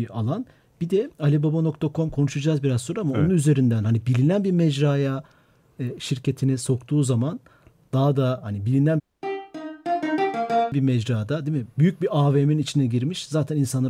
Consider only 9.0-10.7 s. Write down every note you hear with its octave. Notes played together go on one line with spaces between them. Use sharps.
G4
D#4
F4
D#4
G4
A#3
A#3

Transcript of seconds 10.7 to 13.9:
bir mecrada değil mi? Büyük bir AVM'nin içine girmiş. Zaten insanlar